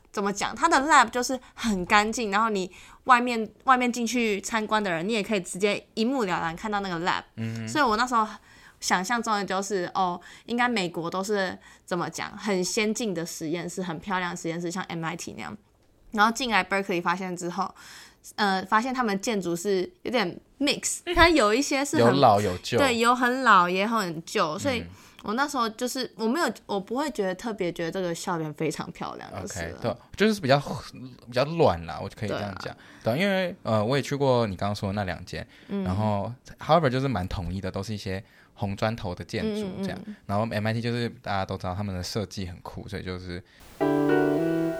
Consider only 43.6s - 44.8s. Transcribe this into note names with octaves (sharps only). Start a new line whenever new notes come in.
D3 E4 G4
F#4 A#4
E3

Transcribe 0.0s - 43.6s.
怎么讲？它的 lab 就是很干净，然后你 外面外面进去参观的人，你也可以直接一目了然看到那个 lab。嗯，所以我那时候 想象中的就是，哦，应该美国都是怎么讲，很先进的实验室，很漂亮的实验室，像 MIT 那样。然后进来 Berkeley 发现之后，呃，发现他们建筑是有点 mix， 它有一些是很有老有旧，对，有很老也很旧，所以。嗯我那时候就是我没有，我不会觉得特别觉得这个校园非常漂亮。OK，对，就是比较 比较乱啦，我就可以这样讲。对，啊、对，因为呃，我也去过你刚刚说的那两间，嗯、然后 Harvard 就是蛮统一的，都是一些 红砖头的建筑这样。嗯嗯、然后 MIT 就是大家都知道他们的设计很酷，所以就是